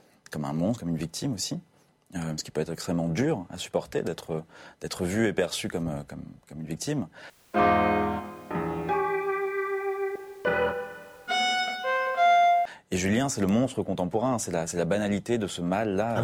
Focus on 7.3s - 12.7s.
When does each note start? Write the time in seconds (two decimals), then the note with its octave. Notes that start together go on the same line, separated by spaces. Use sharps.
7.54 E2 G#2 D#4 F4 C5 D6
8.51 A#1 E2
8.89 G4 G#5 C#6
10.45 E1 B4 D5
11.29 F#5
11.84 C5
12.16 F5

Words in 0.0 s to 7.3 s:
comme un monstre, comme une victime aussi. Euh, ce qui peut être extrêmement dur à supporter, d'être d'être vu et perçu comme, comme, comme une victime.